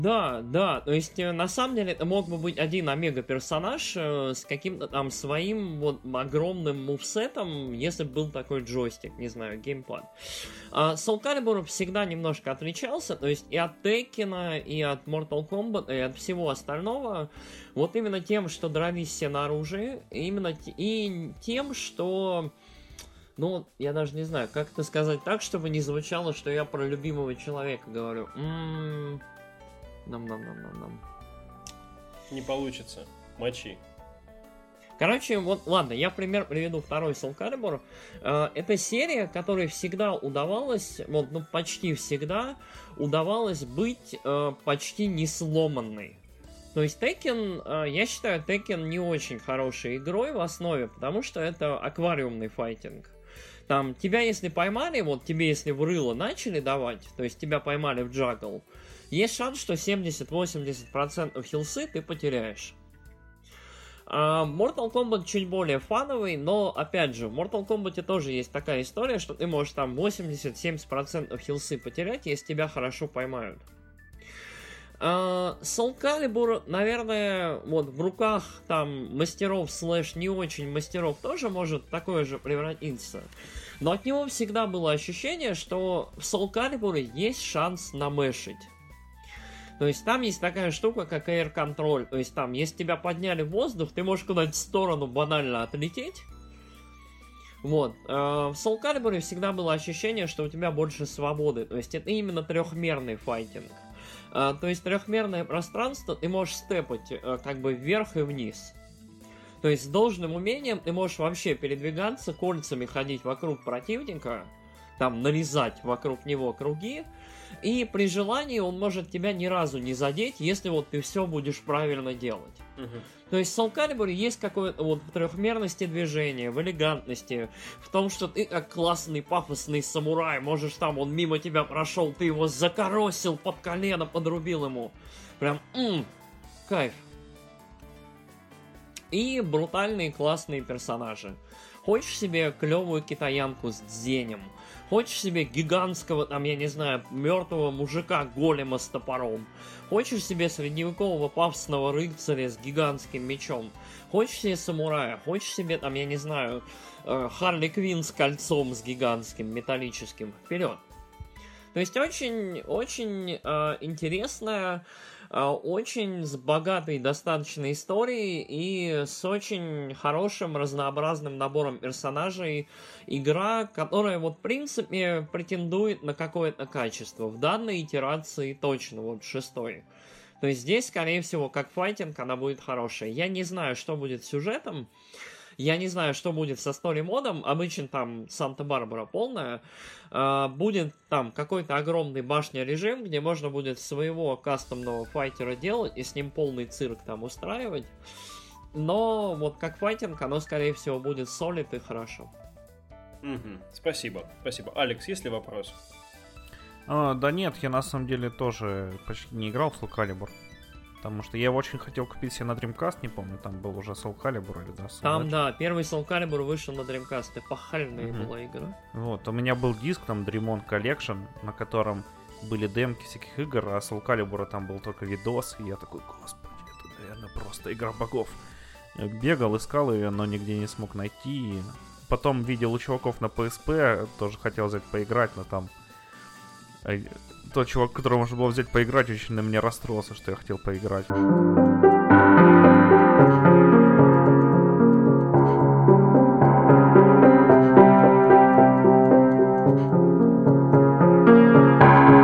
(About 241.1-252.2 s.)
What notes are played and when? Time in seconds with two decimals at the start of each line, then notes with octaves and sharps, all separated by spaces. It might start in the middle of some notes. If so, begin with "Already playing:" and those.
Already playing: G2
241.29 F3
241.57 C4
241.83 G4
242.10 G2
242.37 F3
242.64 C4
242.91 G4
243.19 C#3
243.45 F3
243.72 A#3
243.99 C#3
244.26 C#3
244.53 F3
244.80 A#3
245.06 C#3
245.34 C#2
245.61 C#3
245.88 G3
246.14 C4
246.41 C#2
246.69 C#3
246.95 G3
247.22 C4
247.49 C3
247.77 G3
248.04 C4
248.30 G4
248.58 C3
248.84 G3
249.11 C4
249.39 G4
249.66 C#3
249.92 F3
250.19 A#3
250.46 C#3
250.73 C#3
251.01 F3
251.27 A#3
251.55 C#3
251.81 C#2
252.08 C#3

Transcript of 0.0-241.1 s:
Да, да, то есть э, на самом деле это мог бы быть один омега-персонаж э, с каким-то там своим вот огромным мувсетом, если бы был такой джойстик, не знаю, геймпад. А Soul Calibur всегда немножко отличался, то есть и от Tekken, и от Mortal Kombat, и от всего остального, вот именно тем, что дрались все на оружии, именно именно и тем, что... Ну, я даже не знаю, как это сказать так, чтобы не звучало, что я про любимого человека говорю. Нам, нам, нам, нам, нам. Не получится. Мочи. Короче, вот, ладно, я пример приведу второй Soul Calibur. Э, это серия, которой всегда удавалось, вот, ну, почти всегда удавалось быть э, почти не сломанной. То есть Tekken, э, я считаю Tekken не очень хорошей игрой в основе, потому что это аквариумный файтинг. Там тебя если поймали, вот тебе если в рыло начали давать, то есть тебя поймали в джагл, есть шанс, что 70-80% хилсы ты потеряешь. А, Mortal Kombat чуть более фановый, но, опять же, в Mortal Kombat тоже есть такая история, что ты можешь там 80-70% хилсы потерять, если тебя хорошо поймают. Uh, Soul Calibur, наверное, вот в руках там мастеров слэш не очень мастеров тоже может такое же превратиться. Но от него всегда было ощущение, что в Soul Calibur есть шанс намешить. То есть там есть такая штука, как Air Control. То есть там, если тебя подняли в воздух, ты можешь куда-нибудь в сторону банально отлететь. Вот. В Soul Calibur всегда было ощущение, что у тебя больше свободы. То есть это именно трехмерный файтинг. А, то есть трехмерное пространство ты можешь степать э, как бы вверх и вниз. То есть с должным умением ты можешь вообще передвигаться, кольцами ходить вокруг противника, там нарезать вокруг него круги, и при желании он может тебя ни разу не задеть, если вот ты все будешь правильно делать. Угу. То есть в Soul Calibur есть какое-то вот в трехмерности движения, в элегантности, в том, что ты как классный пафосный самурай, можешь там, он мимо тебя прошел, ты его закоросил под колено, подрубил ему. Прям, м-м, кайф. И брутальные классные персонажи. Хочешь себе клевую китаянку с дзенем? Хочешь себе гигантского, там, я не знаю, мертвого мужика голема с топором? Хочешь себе средневекового пафосного рыцаря с гигантским мечом? Хочешь себе самурая? Хочешь себе, там, я не знаю, э, Харли Квин с кольцом с гигантским металлическим? Вперед! То есть очень, очень э, интересная очень с богатой достаточно историей и с очень хорошим разнообразным набором персонажей. Игра, которая вот в принципе претендует на какое-то качество. В данной итерации точно, вот шестой. То есть здесь, скорее всего, как файтинг, она будет хорошая. Я не знаю, что будет с сюжетом. Я не знаю, что будет со стори модом. Обычно там Санта-Барбара полная. Э, будет там какой-то огромный башня режим, где можно будет своего кастомного файтера делать и с ним полный цирк там устраивать. Но вот как файтинг, оно скорее всего будет солид и хорошо. Угу. Спасибо, спасибо. Алекс, есть ли вопрос? А, да нет, я на самом деле тоже почти не играл в Soul Calibur. Потому что я очень хотел купить себе на Dreamcast, не помню, там был уже Soul Calibur или да? Soul там, Edge. да, первый Soul Calibur вышел на Dreamcast, эпохальная угу. была игра. Вот, у меня был диск, там Dreamon Collection, на котором были демки всяких игр, а Soul Calibur там был только видос, и я такой, господи, это, наверное, просто игра богов. Я бегал, искал ее, но нигде не смог найти. Потом видел у чуваков на PSP, тоже хотел взять поиграть, но там э, тот чувак, которого можно было взять поиграть, очень на меня расстроился, что я хотел поиграть